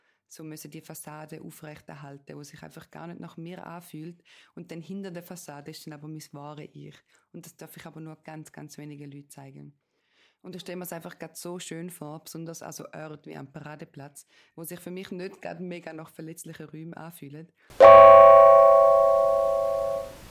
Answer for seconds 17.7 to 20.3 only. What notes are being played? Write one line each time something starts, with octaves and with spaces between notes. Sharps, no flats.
C5 C#5 E5 G5 C#6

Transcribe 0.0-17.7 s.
So müssen die Fassade aufrechterhalten, wo sich einfach gar nicht nach mir anfühlt. Und dann hinter der Fassade ist dann aber mein wahre Ich. Und das darf ich aber nur ganz, ganz wenige Leute zeigen. Und ich stelle mir es einfach gerade so schön vor, besonders also Orte wie am Paradeplatz, wo sich für mich nicht gerade mega nach verletzlichen Räumen anfühlen,